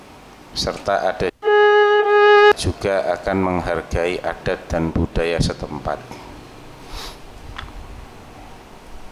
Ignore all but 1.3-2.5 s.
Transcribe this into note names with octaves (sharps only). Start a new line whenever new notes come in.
G#4
G#4